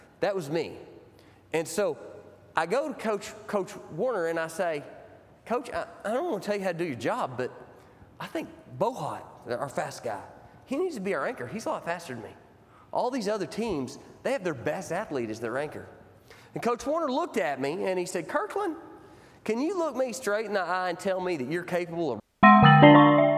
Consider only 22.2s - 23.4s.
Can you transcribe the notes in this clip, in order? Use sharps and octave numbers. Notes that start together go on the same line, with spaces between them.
G#3 F#5 C6 E6 A#6 D#7
D3 G5 D#6 E6 A6 F#7
D4 D5 A5 C7 G7
D5 C6 C#6
E5